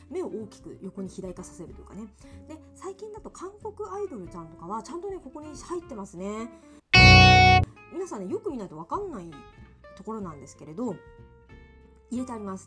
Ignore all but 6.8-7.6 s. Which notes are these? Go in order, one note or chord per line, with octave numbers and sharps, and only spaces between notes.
B1 F#2 F#4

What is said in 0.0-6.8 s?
目を大きく横に肥大化させるというかね。で、最近だと韓国アイドルちゃんとかはちゃんとね、ここに入ってますね。